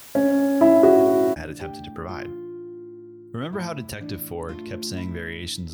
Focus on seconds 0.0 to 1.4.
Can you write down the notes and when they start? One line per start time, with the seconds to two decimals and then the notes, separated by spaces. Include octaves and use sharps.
0.15 C#4
0.61 E4
0.83 F#4